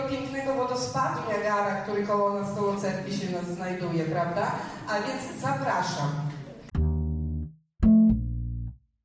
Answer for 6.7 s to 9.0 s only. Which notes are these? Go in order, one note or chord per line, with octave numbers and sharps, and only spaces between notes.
D#2 D3
F3 A3
A#1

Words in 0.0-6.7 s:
pięknego wodospadu Niagara, który koło nas, koło cerkwi się nas znajduje, prawda? A więc zapraszam.